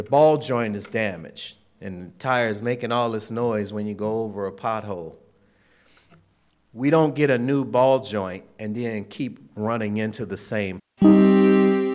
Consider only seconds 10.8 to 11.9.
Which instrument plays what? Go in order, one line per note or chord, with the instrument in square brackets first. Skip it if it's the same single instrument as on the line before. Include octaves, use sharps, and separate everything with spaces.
[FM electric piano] G3 D#4 [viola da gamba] C4 G4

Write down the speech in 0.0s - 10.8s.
the ball joint is damaged and tires making all this noise when you go over a pothole, we don't get a new ball joint and then keep running into the same